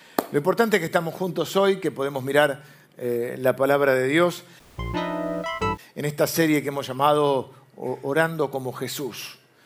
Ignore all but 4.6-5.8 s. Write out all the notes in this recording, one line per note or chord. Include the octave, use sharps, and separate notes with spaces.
A#1 C6
F3 D4 D#4 B4 D#5 E5
E5 B5 C6
A1 G2 A4 B5 E6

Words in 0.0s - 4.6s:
lo importante es que estamos juntos hoy, que podemos mirar eh, la palabra de Dios